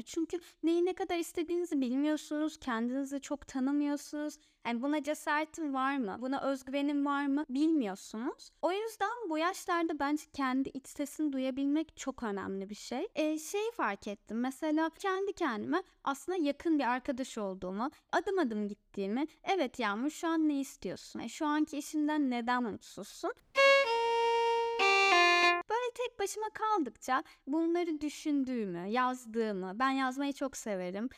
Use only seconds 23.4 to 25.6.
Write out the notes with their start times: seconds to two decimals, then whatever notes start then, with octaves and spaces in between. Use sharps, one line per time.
23.55 C#5
23.86 A#4
24.79 G4
25.11 F4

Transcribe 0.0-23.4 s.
Çünkü neyi ne kadar istediğinizi bilmiyorsunuz, kendinizi çok tanımıyorsunuz. Yani buna cesaretin var mı? Buna özgüvenin var mı? Bilmiyorsunuz. O yüzden bu yaşlarda bence kendi iç sesini duyabilmek çok önemli bir şey. E, şeyi fark ettim. Mesela kendi kendime aslında yakın bir arkadaş olduğumu, adım adım gittiğimi. Evet Yağmur şu an ne istiyorsun? E, şu anki işinden neden mutsuzsun?